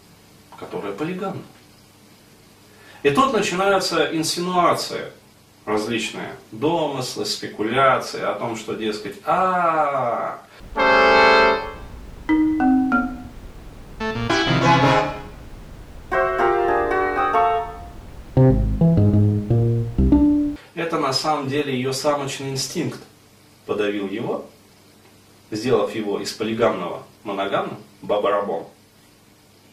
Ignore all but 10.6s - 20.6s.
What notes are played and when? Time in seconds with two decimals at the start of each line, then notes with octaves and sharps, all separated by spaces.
10.77 G3 A3 C#4 G#4 A4 C5
12.29 D#4
12.60 C4
12.92 B3
14.00 A3
14.15 A#2
14.30 E4 F#4 G4 G#5
14.47 C3 D#3 F3
14.61 C3 E3 B3 C#4 E4
14.82 G#2 D3 G#4
16.12 F#4 C5 E5
16.38 F4 G4 A#4 E5
16.68 D4 G#4
16.91 F#4
17.16 G5 D#6 E6
17.33 A4 F5 A#5 C#6
18.37 C3
18.50 G#1
18.81 E3
18.97 G#2
19.13 G#2
19.50 A#2
19.98 C2
20.12 D4